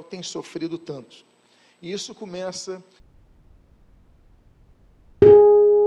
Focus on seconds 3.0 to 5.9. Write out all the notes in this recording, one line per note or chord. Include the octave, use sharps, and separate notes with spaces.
G#4